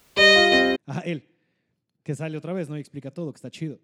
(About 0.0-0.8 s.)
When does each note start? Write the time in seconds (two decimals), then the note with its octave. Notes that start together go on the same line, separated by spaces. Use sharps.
0.17 G3 D#5
0.35 F4
0.52 C4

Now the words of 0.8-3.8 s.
Ajá, él. Que sale otra vez, ¿no? Y explica todo, que está chido.